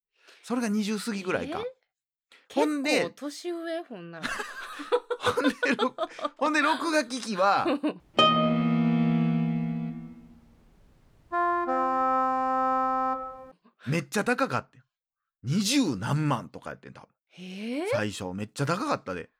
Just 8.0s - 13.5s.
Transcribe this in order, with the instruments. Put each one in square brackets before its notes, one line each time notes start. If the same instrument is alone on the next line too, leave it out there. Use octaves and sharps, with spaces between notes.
[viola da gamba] E3 A#3 B3 [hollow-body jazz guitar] D#5
[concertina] F4
C4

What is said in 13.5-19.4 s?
めっちゃ高かったよ。二十何万とかやってん、多分。へえ？最初、めっちゃ高かったで。